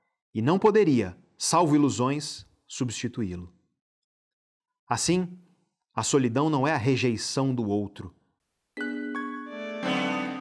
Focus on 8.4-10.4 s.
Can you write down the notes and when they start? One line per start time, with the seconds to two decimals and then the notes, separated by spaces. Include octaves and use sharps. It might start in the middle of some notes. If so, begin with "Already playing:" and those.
8.77 B3 D4 G#4 F#6 B6
9.15 C#6 G#6
9.49 A3 D5
9.83 G2 D3 F#3 B3 C4